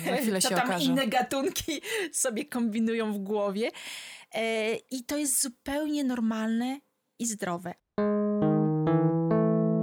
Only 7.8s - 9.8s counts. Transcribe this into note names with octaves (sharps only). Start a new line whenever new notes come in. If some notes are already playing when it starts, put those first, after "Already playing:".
G#3
D#3
E3
A3